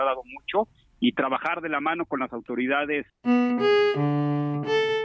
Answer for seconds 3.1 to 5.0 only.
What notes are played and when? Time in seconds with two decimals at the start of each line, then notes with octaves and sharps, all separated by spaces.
3.25 B3
3.60 G#4
3.97 D3
4.66 A4